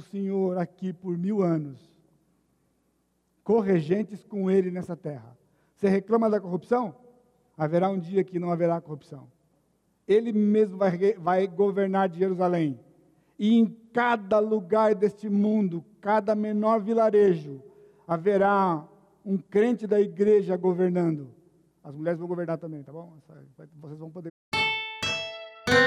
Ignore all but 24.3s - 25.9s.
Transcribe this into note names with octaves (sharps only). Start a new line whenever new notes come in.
A4
E5
B3 C4